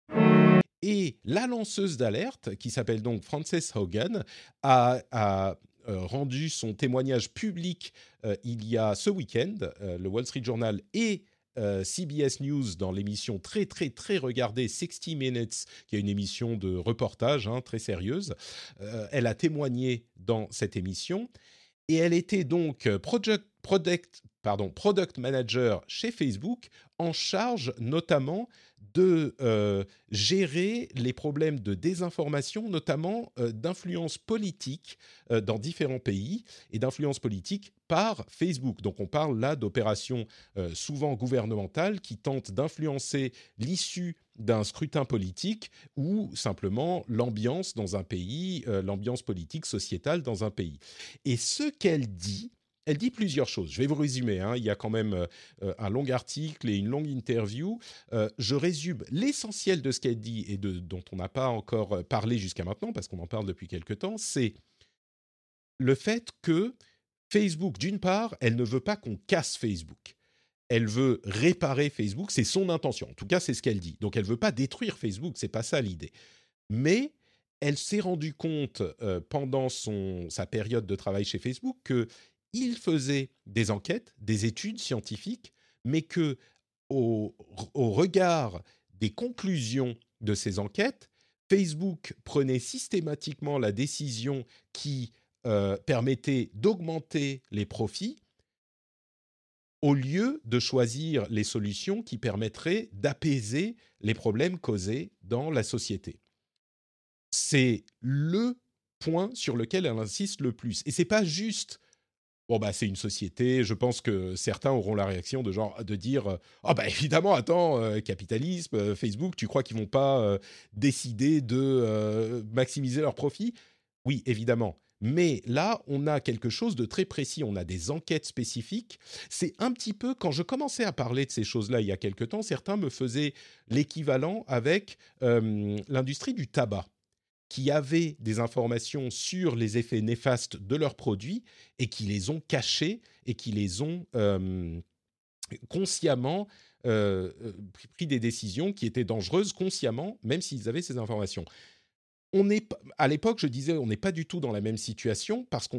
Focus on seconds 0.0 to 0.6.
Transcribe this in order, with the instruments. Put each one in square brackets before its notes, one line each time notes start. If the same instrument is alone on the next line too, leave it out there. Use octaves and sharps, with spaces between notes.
[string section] D#3 F#3 A3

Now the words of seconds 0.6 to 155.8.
Et la lanceuse d'alerte, qui s'appelle donc Frances Hogan, a, euh, rendu son témoignage public euh, il y a ce week-end. Euh, le Wall Street Journal et CBS News dans l'émission très très très regardée 60 Minutes, qui est une émission de reportage hein, très sérieuse. elle a témoigné dans cette émission et elle était donc project product, manager chez Facebook en charge notamment de euh, gérer les problèmes de désinformation, notamment euh, d'influence politique euh, dans différents pays et d'influence politique par Facebook. Donc on parle là d'opérations souvent gouvernementales qui tentent d'influencer l'issue d'un scrutin politique ou simplement l'ambiance dans un pays, l'ambiance politique sociétale dans un pays. Et ce qu'elle dit, elle dit plusieurs choses. Je vais vous résumer. Hein. Il y a quand même euh, un long article et une longue interview. Euh, je résume l'essentiel de ce qu'elle dit et dont on n'a pas encore euh, parlé jusqu'à maintenant, parce qu'on en parle depuis quelque temps, c'est le fait que Facebook, d'une part, elle ne veut pas qu'on casse Facebook. Elle veut réparer Facebook, c'est son intention. En tout cas, c'est ce qu'elle dit. Donc, elle veut pas détruire Facebook, c'est pas ça l'idée. Mais elle s'est rendue compte pendant son, sa période de travail chez Facebook que il faisait des enquêtes, des études scientifiques, mais que au, regard des conclusions de ces enquêtes, Facebook prenait systématiquement la décision qui euh, permettait d'augmenter les profits au lieu de choisir les solutions qui permettraient d'apaiser les problèmes causés dans la société. C'est le point sur lequel elle insiste le plus. Et c'est pas juste bon bah c'est une société. Je pense que certains auront la réaction de genre de dire ah bah évidemment attends euh, capitalisme euh, Facebook tu crois qu'ils vont pas euh, décider de maximiser leurs profits? Oui évidemment. Mais là, on a quelque chose de très précis, on a des enquêtes spécifiques. C'est un petit peu, quand je commençais à parler de ces choses-là il y a quelque temps, certains me faisaient l'équivalent avec l'industrie du tabac qui avaient des informations sur les effets néfastes de leurs produits et qui les ont cachés et qui les ont euh, consciemment euh, pris des décisions qui étaient dangereuses consciemment, même s'ils avaient ces informations. On est, à l'époque, je disais, on n'est pas du tout dans la même situation parce qu'on